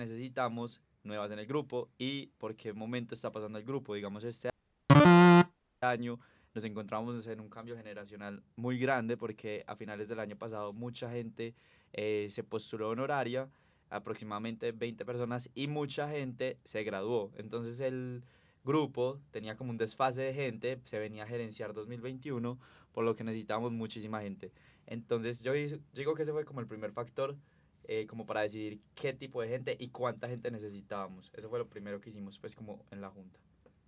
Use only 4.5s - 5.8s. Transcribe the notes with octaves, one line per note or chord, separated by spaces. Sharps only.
C#3
D3
D4
F3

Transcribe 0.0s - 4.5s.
necesitamos nuevas en el grupo y por qué momento está pasando el grupo. Digamos, este